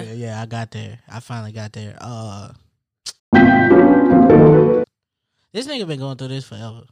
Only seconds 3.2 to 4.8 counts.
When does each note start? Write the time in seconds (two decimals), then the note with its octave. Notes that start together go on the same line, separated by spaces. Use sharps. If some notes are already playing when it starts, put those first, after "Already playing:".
3.33 G#1 C3 F4 G5 G6 B6
3.70 F#3 B3 C#4 D4 F4 G4
4.09 F3 A#3 C4 F4
4.29 D#3 F#3 A#3 A4 A#4
4.52 F#4 B4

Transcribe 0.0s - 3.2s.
yeah, yeah, I got there. I finally got there. Uh,